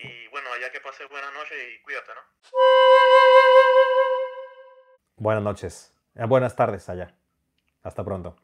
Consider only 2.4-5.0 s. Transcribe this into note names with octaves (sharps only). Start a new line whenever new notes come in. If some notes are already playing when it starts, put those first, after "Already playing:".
C5 B5